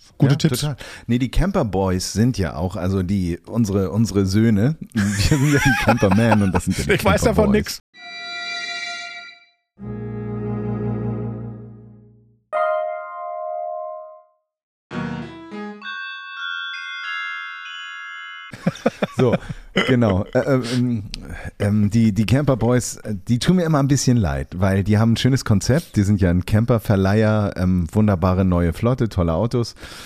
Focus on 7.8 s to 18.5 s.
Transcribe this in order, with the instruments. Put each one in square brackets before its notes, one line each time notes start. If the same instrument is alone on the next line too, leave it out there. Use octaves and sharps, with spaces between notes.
[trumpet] F5 [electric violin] B6 D7
[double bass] A#1 G#3
[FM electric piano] D#5 F5 C6
[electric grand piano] D#2 B2 D#3 F#3
E4
G#3 G#4
[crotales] C#6 F#6 G6
F6 F#6
C7 D#7
E6 G#6 C7 F7
D#7 F#7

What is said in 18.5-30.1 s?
nix. So, genau. Äh, äh, ähm, die, die Camper Boys, die tun mir immer ein bisschen leid, weil die haben ein schönes Konzept. Die sind ja ein Camper-Verleiher, ähm, wunderbare neue Flotte, tolle Autos.